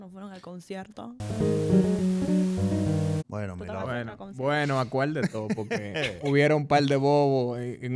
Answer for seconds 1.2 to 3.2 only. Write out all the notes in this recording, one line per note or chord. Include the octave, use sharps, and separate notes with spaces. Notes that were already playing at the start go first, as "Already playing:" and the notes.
Already playing: G#2
A3
D#3 G#3
F#3 G3
G#3
F#3
C#4
F#3 D4
G2
D#4
D#3